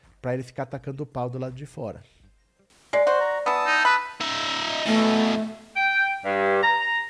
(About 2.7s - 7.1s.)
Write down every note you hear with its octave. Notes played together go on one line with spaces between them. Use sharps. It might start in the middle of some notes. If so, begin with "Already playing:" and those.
G#3 D5
F#4 C5
A#5
E3 B3 A5 D#6 E6
D#4
B4 B5
D#4 E5
B2 E3 A3
G5
G2
A#5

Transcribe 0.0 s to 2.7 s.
para ele ficar atacando o pau do lado de fora.